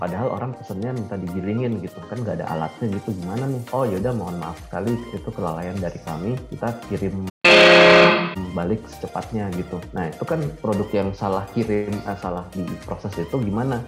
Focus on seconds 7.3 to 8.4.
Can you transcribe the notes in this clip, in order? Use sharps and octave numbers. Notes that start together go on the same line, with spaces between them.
F3 G#3